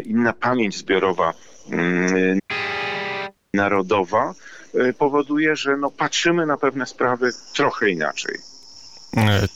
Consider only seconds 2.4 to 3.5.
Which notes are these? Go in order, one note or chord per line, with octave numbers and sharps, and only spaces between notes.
G3 G#4